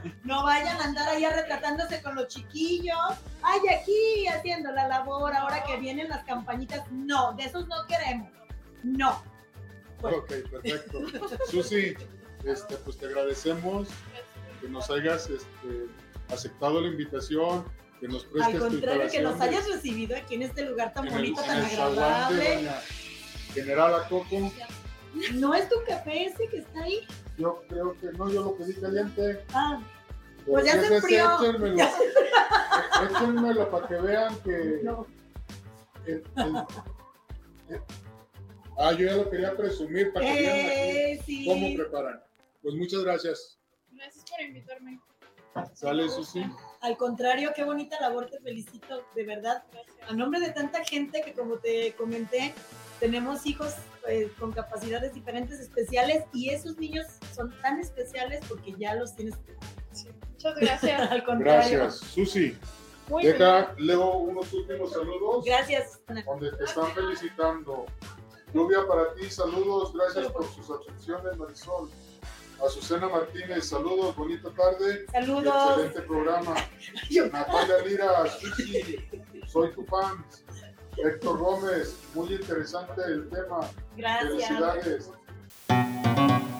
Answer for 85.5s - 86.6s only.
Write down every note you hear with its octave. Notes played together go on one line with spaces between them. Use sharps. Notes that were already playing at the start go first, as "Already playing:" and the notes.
B2
A#2
C#3
B2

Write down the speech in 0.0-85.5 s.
no vayan a andar ahí retratándose con los chiquillos. Ay, aquí haciendo la labor, ahora que vienen las campañitas. No, de esos no queremos. No. Bueno. Ok, perfecto. Susi, este, pues te agradecemos que nos hayas este, aceptado la invitación, que nos prestes Al tu contrario, que nos hayas recibido aquí en este lugar tan el- bonito, tan agradable. doña General Acoco. ¿No es tu café ese que está ahí? Yo creo que no, yo lo pedí caliente. Ah, Pues ya se enfrió. Échenmelo, échenmelo para que vean que no. el- el- el- ah, yo ya lo quería presumir para que vean Eh, cómo preparan. Pues muchas gracias. Gracias por invitarme. Sale Susi. Al contrario, qué bonita labor, te felicito, de verdad. A nombre de tanta gente que, como te comenté, tenemos hijos eh, con capacidades diferentes, especiales, y esos niños son tan especiales porque ya los tienes. Sí, Muchas gracias. Al contrario. Gracias. Susi, Muy bien. deja, leo unos últimos saludos Gracias. Donde te están felicitando. Lluvia para ti, saludos, gracias por sus atenciones, Marisol. Azucena Martínez, saludos, bonita tarde. Saludos. Excelente programa. Natalia Lira, Susi, soy tu fan. Héctor Gómez, muy interesante el tema. Gracias. Felicidades.